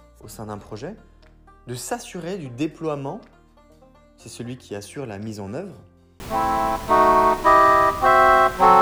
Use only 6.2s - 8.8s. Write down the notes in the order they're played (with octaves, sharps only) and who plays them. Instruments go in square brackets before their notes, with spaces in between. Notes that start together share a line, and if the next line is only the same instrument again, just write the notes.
[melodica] A3 C4 E4
A3 D#4 F#4
E4 G4 D#5
C4 F#4 C5 E5
F#3 C4 F#4 A4